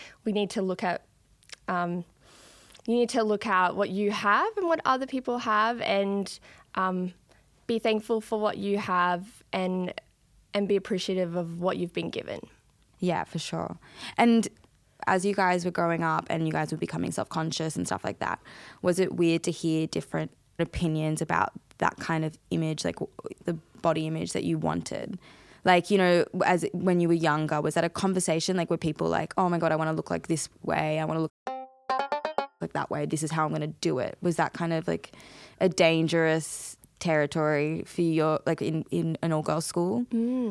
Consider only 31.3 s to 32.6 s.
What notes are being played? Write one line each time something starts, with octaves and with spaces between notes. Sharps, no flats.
C4
C4
C#4
D4
D#4
C#4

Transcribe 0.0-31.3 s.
we need to look at um, you need to look at what you have and what other people have and um, be thankful for what you have and and be appreciative of what you've been given. Yeah, for sure. And as you guys were growing up and you guys were becoming self conscious and stuff like that, was it weird to hear different opinions about that kind of image, like the body image that you wanted? Like, you know, as when you were younger, was that a conversation like where people like, oh my God, I want to look like this way, I want to look